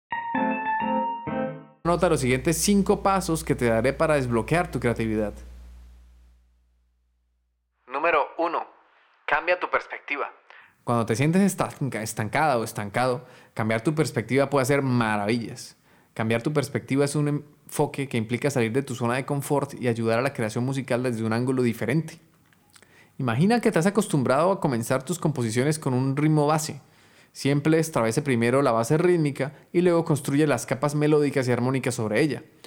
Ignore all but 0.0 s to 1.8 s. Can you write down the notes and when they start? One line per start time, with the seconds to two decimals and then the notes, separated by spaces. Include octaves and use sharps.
0.12 A#5
0.34 F#3 A3 C4 A5
0.51 A5
0.66 A5
0.80 F#3 A3 C4 A#5
1.27 D#3 A3 C4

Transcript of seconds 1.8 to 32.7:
nota de los siguientes 5 pasos que te daré para desbloquear tu creatividad. Número 1 Cambia tu perspectiva. Cuando te sientes estancada o estancado, cambiar tu perspectiva puede hacer maravillas. Cambiar tu perspectiva es un enfoque que implica salir de tu zona de confort y ayudar a la creación musical desde un ángulo diferente. Imagina que te has acostumbrado a comenzar tus composiciones con un ritmo base. Siempre establece primero la base rítmica y luego construye las capas melódicas y armónicas sobre ella.